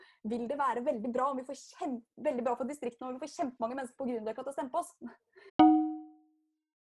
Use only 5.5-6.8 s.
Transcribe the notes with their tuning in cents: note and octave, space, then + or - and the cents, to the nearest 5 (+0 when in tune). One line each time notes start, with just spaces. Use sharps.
D#4 +0 F#5 +0